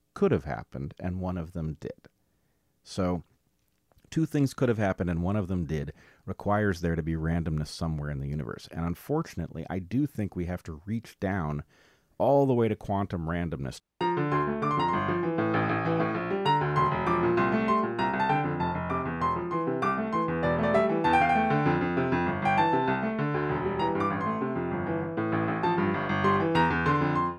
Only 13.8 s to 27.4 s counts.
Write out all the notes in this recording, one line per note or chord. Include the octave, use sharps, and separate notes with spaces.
F3 A#5
D3
D2 C6
A3
D3 D6
C6
F2 A#5
G1 C6
F3
E3
A2
A1
A1
E3
A2
A#1
G3
D3 A#5
D2
E1 C6
E1
F3 D6
A#2
C2 C6
A3
G3 C6
A#2
C2 A#5
C2
A5
D3 G5
F2
F1 A5
F1
C3 D6
E2
E1 C6
F3
E3 C6
C3
C2 D6
A3
E3 C6
E2
E1 D5
A3 D5
G3 E5
E3
E2 A5
G5
E2 F5
G5
A3
D3
F2
F2
C3
F2
G1
G1 G5
E3 A5
C3
C2
A3
D3
D2
E1
G3
E3 A#5
G2
D6
A1
C6
A3
C3
F2
G1
E3
E3
A2
A1
A1
F3 A5
G2
G1
G1
G3 C6
E3
E2 A#5
E2
D3 C6
F2
C6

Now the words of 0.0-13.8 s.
could have happened and one of them did. So, two things could have happened and one of them did requires there to be randomness somewhere in the universe. And unfortunately, I do think we have to reach down all the way to quantum randomness